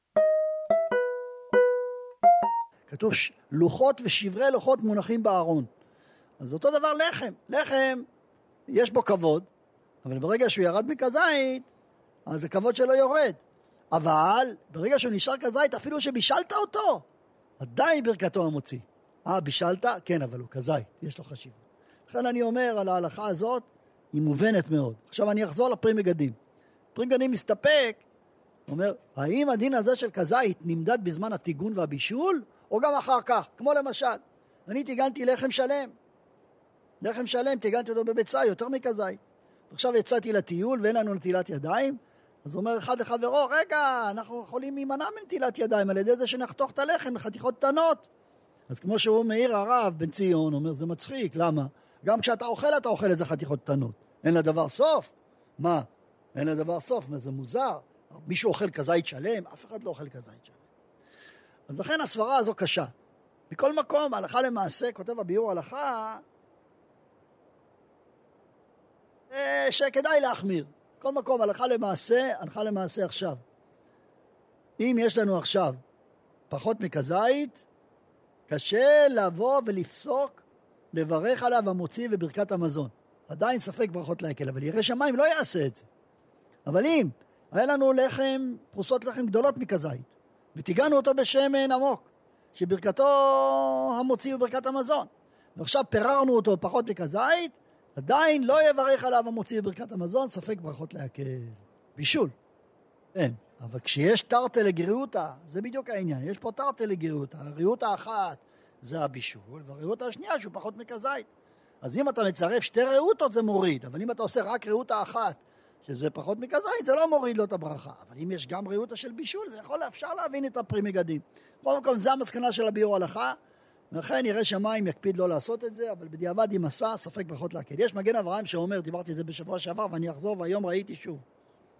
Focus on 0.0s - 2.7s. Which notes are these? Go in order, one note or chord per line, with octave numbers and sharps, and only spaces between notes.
D#5
E5
B4
B4
F5
A#5